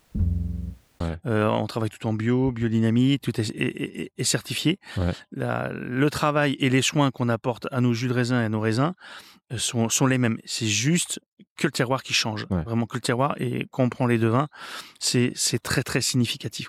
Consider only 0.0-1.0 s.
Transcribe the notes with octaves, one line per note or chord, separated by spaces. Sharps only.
C2 F2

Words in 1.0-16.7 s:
Euh, on travaille tout en bio, biodynamie, tout est, est, est certifié. La, le travail et les soins qu'on apporte à nos jus de raisin et à nos raisins euh, sont, sont les mêmes. C'est juste que le terroir qui change. Vraiment que le terroir. Et quand on prend les deux vins, c'est, très très significatif.